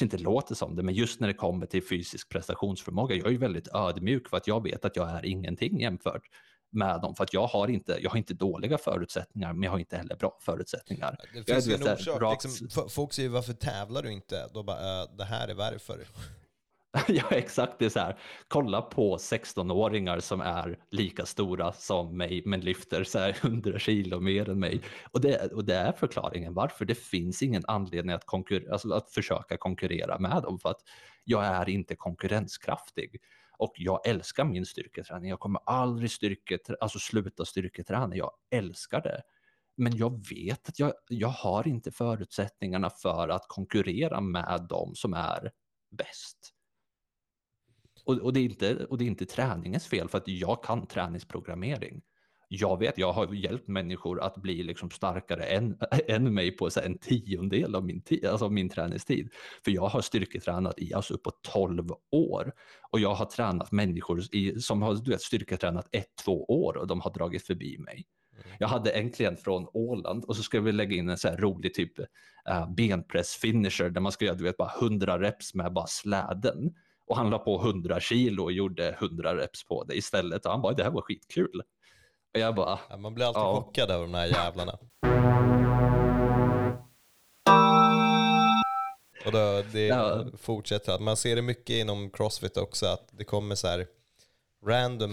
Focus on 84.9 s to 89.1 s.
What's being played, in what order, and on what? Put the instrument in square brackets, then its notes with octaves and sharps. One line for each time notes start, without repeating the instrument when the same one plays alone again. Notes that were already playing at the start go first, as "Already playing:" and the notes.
[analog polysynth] G#1 B2
[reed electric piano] E3 A#4 C#6 [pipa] G3 [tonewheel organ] A3 A#5 [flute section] G5 E6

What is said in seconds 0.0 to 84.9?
inte låter som det, men just när det kommer till fysisk prestationsförmåga, jag är ju väldigt ödmjuk för att jag vet att jag är ingenting jämfört med dem, för att jag har inte, jag har inte dåliga förutsättningar, men jag har inte heller bra förutsättningar. Det finns ju en orsak, rakt... liksom, folk säger varför tävlar du inte? Då bara, äh, det här är varför. ja, exakt. Det är så här. Kolla på 16-åringar som är lika stora som mig, men lyfter så här 100 kilo mer än mig. Och det, och det är förklaringen varför. Det finns ingen anledning att, konkurrera, alltså att försöka konkurrera med dem, för att jag är inte konkurrenskraftig. Och jag älskar min styrketräning. Jag kommer aldrig styrket, alltså sluta styrketräna. Jag älskar det. Men jag vet att jag, jag har inte förutsättningarna för att konkurrera med dem som är bäst. Och, och, det är inte, och det är inte träningens fel för att jag kan träningsprogrammering. Jag vet, jag har hjälpt människor att bli liksom starkare än, än mig på så en tiondel av min, alltså min träningstid. För jag har styrketränat i alltså uppåt 12 år. Och jag har tränat människor i, som har du vet, styrketränat ett, två år och de har dragit förbi mig. Mm. Jag hade en klient från Åland och så skulle vi lägga in en så rolig typ uh, benpress finisher där man ska göra du vet, bara 100 reps med bara släden. Och han la på 100 kilo och gjorde 100 reps på det istället. Och han bara, det här var skitkul. Och jag bara, ja, man blir alltid ja. chockad över de här jävlarna.